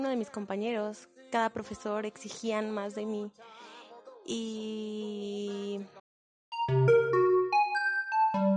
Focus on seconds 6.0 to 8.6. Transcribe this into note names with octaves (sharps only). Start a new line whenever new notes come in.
A#5
C3
A#4
F#4
G#5
G6
A5
G3